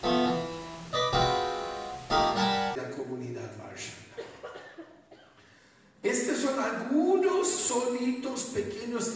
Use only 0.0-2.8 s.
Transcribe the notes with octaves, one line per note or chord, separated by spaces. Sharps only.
F3 A3 B3
E3
B4 D5 D#5
G#3 C4 F4 F#4 B4 G5
F2 A3 A#3 D#4 G4 F5
G3 A#4 F#5 G#5 A5 B5